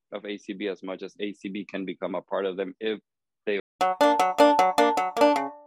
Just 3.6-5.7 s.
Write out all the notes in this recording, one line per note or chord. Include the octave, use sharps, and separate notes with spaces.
F#3
A#3 D4
F#3
A#3 D4
F#3
A#3 D4
F#3
A#3 D4
C#3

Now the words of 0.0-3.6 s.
of ACB as much as ACB can become a part of them if they